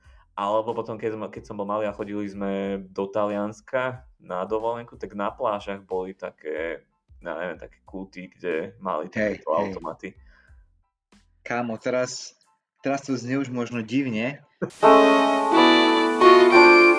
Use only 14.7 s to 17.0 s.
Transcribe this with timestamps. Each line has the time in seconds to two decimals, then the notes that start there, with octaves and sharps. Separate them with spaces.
14.82 G#3 A3 C#4 D#5
15.52 B3 E4 F#4 D5
16.21 F4 F#4 D#5 C#6
16.52 D4 F4 C5 G5 D7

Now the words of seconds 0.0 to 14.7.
alebo potom, keď, som, keď som bol malý a chodili sme do Talianska na dovolenku, tak na plážach boli také, ja neviem, také kulty, kde mali takéto hey, automaty. Kámo, teraz, teraz to znie už možno divne,